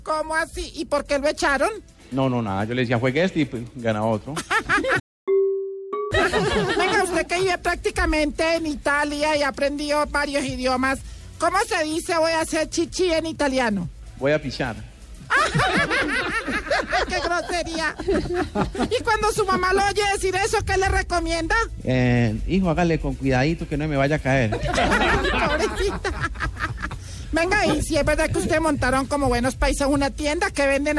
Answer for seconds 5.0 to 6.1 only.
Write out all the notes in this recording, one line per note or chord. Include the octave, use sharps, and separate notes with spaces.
G4
G#4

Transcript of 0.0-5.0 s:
¿Cómo así? ¿Y por qué lo echaron? No, no, nada. Yo le decía, juegue este y pues, ganaba otro.